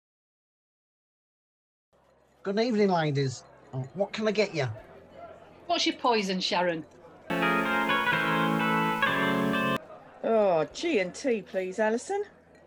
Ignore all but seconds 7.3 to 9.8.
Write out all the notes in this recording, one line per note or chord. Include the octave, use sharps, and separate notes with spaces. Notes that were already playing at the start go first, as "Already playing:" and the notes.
Already playing: F3 A3 C#4
G#4 A#4
A#4 C5
B4 C#5
B4
E3 A3 C#4 A#4 C5
A4 B4
C#5
C#3 F#3 A3 C5 D5
C5 D5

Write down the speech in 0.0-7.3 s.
Good evening, ladies. Oh, what can I get you? What's your poison, Sharon?